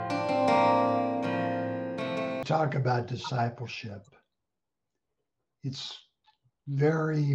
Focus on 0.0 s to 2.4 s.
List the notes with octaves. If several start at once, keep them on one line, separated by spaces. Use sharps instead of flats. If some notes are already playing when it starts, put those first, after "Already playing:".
Already playing: A2 F3 F4 G4
D4
C4
A2 F3 A#3
A2 F3
C3 F3 A3
A3